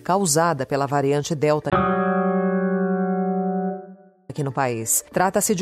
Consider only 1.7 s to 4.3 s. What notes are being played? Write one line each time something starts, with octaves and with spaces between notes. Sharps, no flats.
F#3 G3 D#6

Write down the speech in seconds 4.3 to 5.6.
aqui no país. Trata-se de